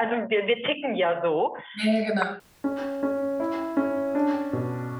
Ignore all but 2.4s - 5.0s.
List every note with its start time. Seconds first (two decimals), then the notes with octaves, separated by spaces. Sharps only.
2.64 C#4
3.03 C#4
3.40 E4
3.77 C#4
4.15 D4
4.53 B2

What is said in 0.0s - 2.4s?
Also wir, wir ticken ja so. Ja, genau.